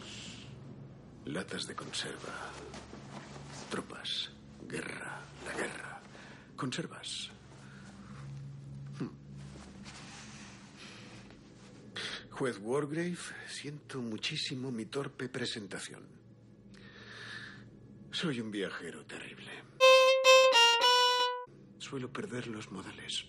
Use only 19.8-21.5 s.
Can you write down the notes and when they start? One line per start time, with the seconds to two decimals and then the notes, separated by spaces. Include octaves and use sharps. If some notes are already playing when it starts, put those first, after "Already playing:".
Already playing: C5
20.24 C5
20.53 A#4
20.81 B4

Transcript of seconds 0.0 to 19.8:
Latas de conserva. Tropas. Guerra. La guerra. Conservas. Juez Wargrave, siento muchísimo mi torpe presentación. Soy un viajero terrible.